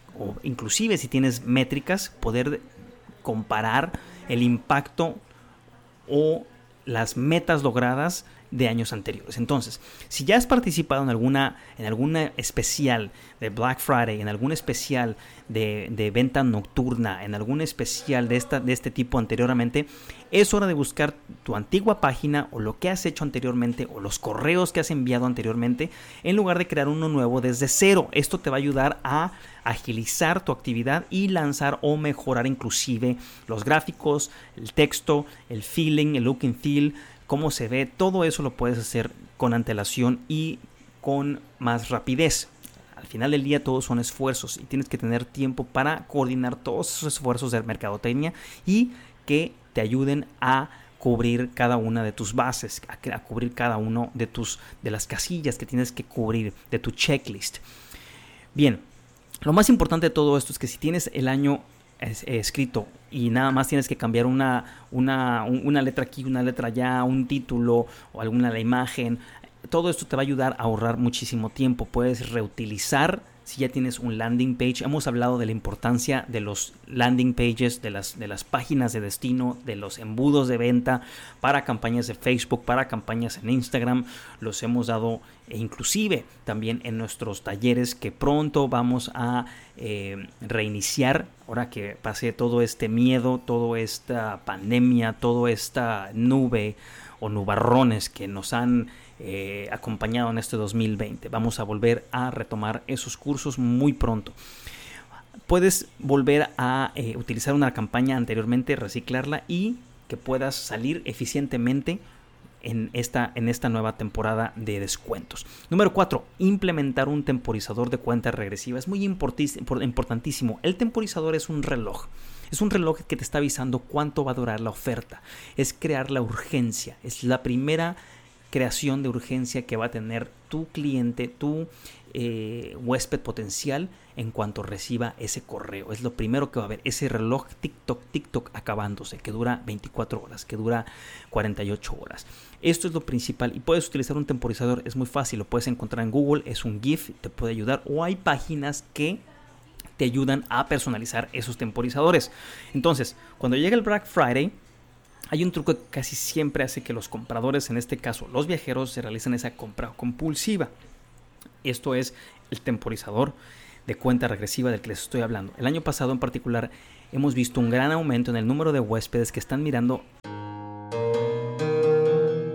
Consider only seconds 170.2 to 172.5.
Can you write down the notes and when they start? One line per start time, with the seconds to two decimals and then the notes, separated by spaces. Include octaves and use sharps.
170.24 G#2
170.92 A#2
171.14 B2
171.59 D#3
171.83 D#3
172.05 E3
172.27 E3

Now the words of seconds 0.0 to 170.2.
o inclusive si tienes métricas, poder comparar el impacto o las metas logradas de años anteriores. Entonces, si ya has participado en alguna, en alguna especial de Black Friday, en algún especial de, de, venta nocturna, en algún especial de, esta, de este tipo anteriormente, es hora de buscar tu antigua página o lo que has hecho anteriormente o los correos que has enviado anteriormente en lugar de crear uno nuevo desde cero. Esto te va a ayudar a agilizar tu actividad y lanzar o mejorar inclusive los gráficos, el texto, el feeling, el look and feel, cómo se ve, todo eso lo puedes hacer con antelación y con más rapidez. Al final del día todos son esfuerzos y tienes que tener tiempo para coordinar todos esos esfuerzos de mercadotecnia y que te ayuden a cubrir cada una de tus bases, a, cubrir cada uno de tus de las casillas que tienes que cubrir de tu checklist. Bien, lo más importante de todo esto es que si tienes el año escrito y nada más tienes que cambiar una, una, una, letra aquí, una letra allá, un título o alguna la imagen. Todo esto te va a ayudar a ahorrar muchísimo tiempo. Puedes reutilizar si ya tienes un landing page. Hemos hablado de la importancia de los landing pages, de las, de las páginas de destino, de los embudos de venta para campañas de Facebook, para campañas en Instagram. Los hemos dado e inclusive también en nuestros talleres que pronto vamos a eh, reiniciar. Ahora que pase todo este miedo, toda esta pandemia, toda esta nube o nubarrones que nos han eh, acompañado en este 2020. Vamos a volver a retomar esos cursos muy pronto. Puedes volver a eh, utilizar una campaña anteriormente, reciclarla y que puedas salir eficientemente en esta, en esta nueva temporada de descuentos. Número 4. Implementar un temporizador de cuenta regresiva. Es muy importantísimo. El temporizador es un reloj. Es un reloj que te está avisando cuánto va a durar la oferta. Es crear la urgencia. Es la primera creación de urgencia que va a tener tu cliente, tu eh, huésped potencial en cuanto reciba ese correo. Es lo primero que va a ver, ese reloj TikTok, TikTok acabándose, que dura 24 horas, que dura 48 horas. Esto es lo principal y puedes utilizar un temporizador, es muy fácil, lo puedes encontrar en Google, es un GIF, te puede ayudar o hay páginas que te ayudan a personalizar esos temporizadores. Entonces, cuando llega el Black Friday, hay un truco que casi siempre hace que los compradores, en este caso los viajeros, se realicen esa compra compulsiva. Esto es el temporizador de cuenta regresiva del que les estoy hablando. El año pasado en particular hemos visto un gran aumento en el número de huéspedes que están mirando